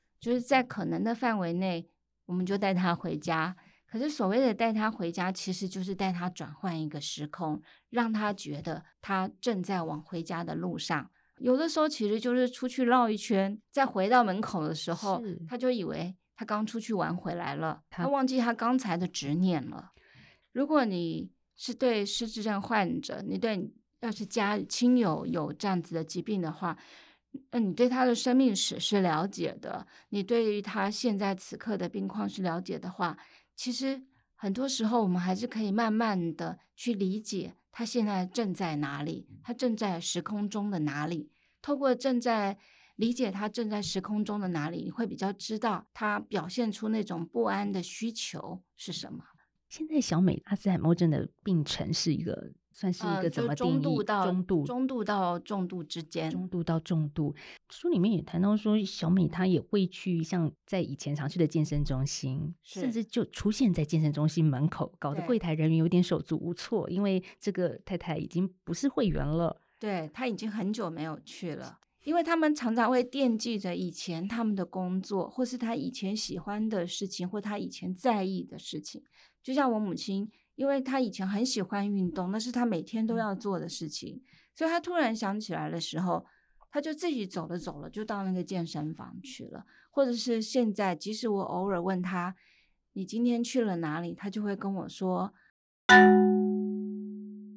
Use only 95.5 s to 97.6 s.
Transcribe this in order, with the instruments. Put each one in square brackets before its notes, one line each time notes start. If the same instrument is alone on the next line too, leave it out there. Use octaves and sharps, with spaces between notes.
[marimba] G#3 F#4 F#5 B5 A6 A#6